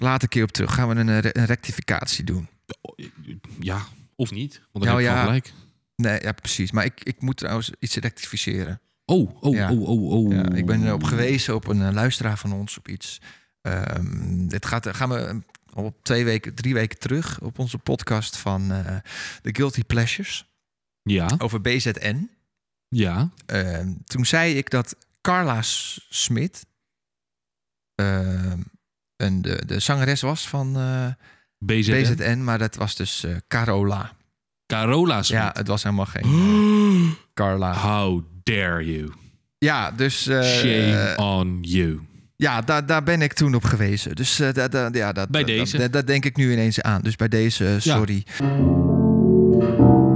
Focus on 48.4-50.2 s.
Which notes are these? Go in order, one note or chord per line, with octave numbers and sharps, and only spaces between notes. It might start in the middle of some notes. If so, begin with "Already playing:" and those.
Already playing: C#3
F2
A3
F#3
A#2
C2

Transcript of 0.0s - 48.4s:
later een keer op terug. Gaan we een, eh, een rectificatie doen. Ja, of niet. Want dan Nou heb je ja. gelijk. Nee, ja, precies. Maar ik, ik moet trouwens iets rectificeren. Oh, oh, Ja. oh, oh, oh. Ja, ik ben erop gewezen op een eh, luisteraar van ons op iets. Ehm, dit gaat, gaan we op twee weken, drie weken terug op onze podcast van eh The Guilty Pleasures Ja, over BZN. ja. Ehm, toen zei ik dat Carla Smit ehm, een, de, de zangeres was van eh, BZN. BZN, maar dat was dus eh, Carola. Carola Smit. Ja, het was helemaal geen eh, Carla. How dare you. Ja, dus eh, Shame on you. Ja, daar, daar ben ik toen op gewezen. Dus eh, da- da- ja, dat, Bij deze. Dat, dat denk ik nu ineens aan. Dus bij deze, eh, sorry.